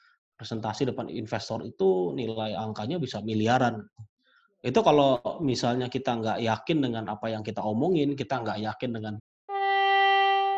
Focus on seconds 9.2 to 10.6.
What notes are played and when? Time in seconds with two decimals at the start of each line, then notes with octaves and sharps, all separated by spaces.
9.51 G4